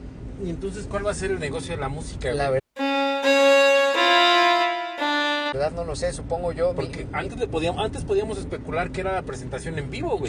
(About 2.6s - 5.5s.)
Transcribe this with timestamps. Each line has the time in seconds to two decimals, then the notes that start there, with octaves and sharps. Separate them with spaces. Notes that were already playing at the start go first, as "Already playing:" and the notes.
2.77 C#4
3.24 C#4 C#5
3.95 E4 F4
4.99 D4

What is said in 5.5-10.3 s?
verdad no lo sé, supongo yo. Porque mi- antes, le podíamos, antes podíamos especular que era la presentación en vivo, güey.